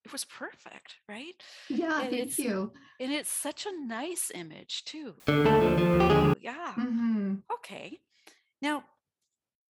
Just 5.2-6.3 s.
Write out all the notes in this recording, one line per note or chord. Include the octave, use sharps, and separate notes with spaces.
D3
D#2 A3 A4
F3
F3
D#2
G4
D3 G#3 G#4